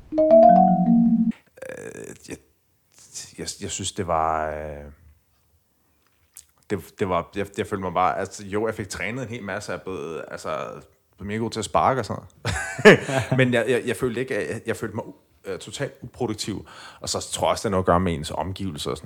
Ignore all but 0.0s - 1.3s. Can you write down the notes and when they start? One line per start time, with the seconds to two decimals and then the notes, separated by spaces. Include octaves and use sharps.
0.12 D#4
0.18 D#5
0.30 A#3 E5
0.43 F5
0.49 F#3
0.56 F#5
0.68 F3
0.86 A#3
1.06 A3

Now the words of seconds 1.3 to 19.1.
øh, jeg, jeg, jeg synes, det var... Øh, det, det var jeg, jeg følte mig bare... Altså, jo, jeg fik trænet en hel masse. Jeg blev, altså, blev mega god til at sparke og sådan noget. Men jeg, jeg, jeg følte ikke... Jeg, jeg følte mig uh, totalt uproduktiv. Og så tror jeg også, det er noget at gøre med ens omgivelser og sådan